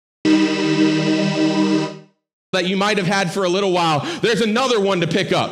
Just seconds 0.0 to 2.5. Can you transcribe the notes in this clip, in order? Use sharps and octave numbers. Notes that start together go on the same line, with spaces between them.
D#3 G3 D#4 B5 E7